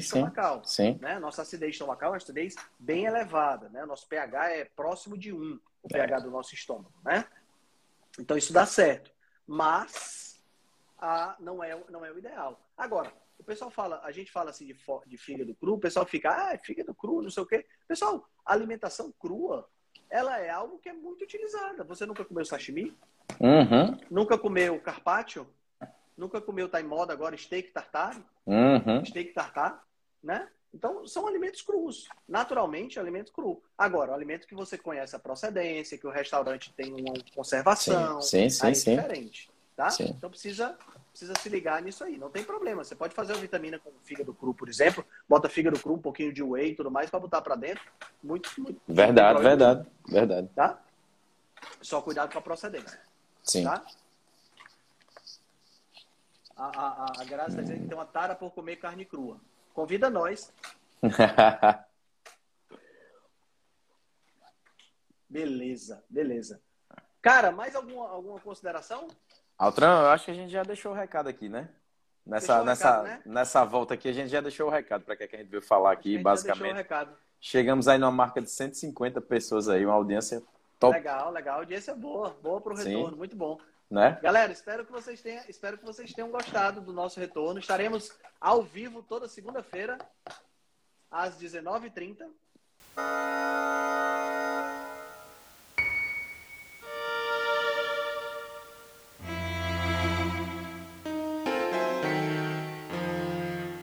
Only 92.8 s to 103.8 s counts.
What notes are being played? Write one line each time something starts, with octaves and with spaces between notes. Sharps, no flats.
C#4 A4 B4 D#5 F5 D#6
C#7
A#4 D5
F2 E4
D#4
C4 F4 A4 A#4 G5 G#5
F#3 C5 E5 G#5
D#3 F#4 A4 G5 B6 C#7
F2 D#3 F3